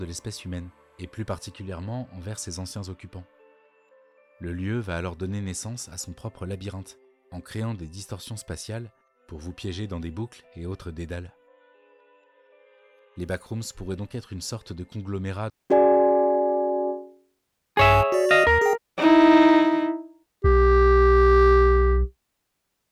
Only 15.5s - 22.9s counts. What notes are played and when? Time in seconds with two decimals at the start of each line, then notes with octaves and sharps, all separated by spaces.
15.70 C#4 F#4 G#4 D5 G#5
17.77 A#1 G2 G#4 C#5 E5 G#5
18.12 F#4 D5
18.31 D#5 F5
18.47 D#2 A#4
18.61 G#4 G5
18.97 D#4 E4
20.44 B1 G4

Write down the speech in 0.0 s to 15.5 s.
de l'espèce humaine, et plus particulièrement envers ses anciens occupants. Le lieu va alors donner naissance à son propre labyrinthe, en créant des distorsions spatiales pour vous piéger dans des boucles et autres dédales. Les backrooms pourraient donc être une sorte de conglomérat